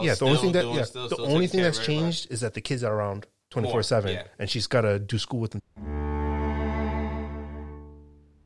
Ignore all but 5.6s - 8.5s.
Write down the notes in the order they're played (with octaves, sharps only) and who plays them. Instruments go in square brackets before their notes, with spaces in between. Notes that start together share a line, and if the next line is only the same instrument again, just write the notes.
[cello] D2 A3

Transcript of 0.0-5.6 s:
yeah, the only thing that yeah, still- the still only thing that's changed is that the kids are around twenty four seven, and she's got to do school with them.